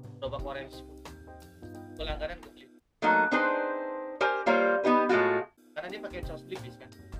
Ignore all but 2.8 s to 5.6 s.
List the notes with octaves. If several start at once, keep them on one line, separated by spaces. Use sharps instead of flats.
F#3 A3 A#3 D#4 A#4
C4 D4 D#4 G#4 B4 C5
G4 A#4 C5 G#5
G3 A#3 F4 C5 C#5
B3 D#4 G4 B4
A2 G#3 A3 F4 F#4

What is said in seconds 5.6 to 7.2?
Karena dia pakai saus belibis kan.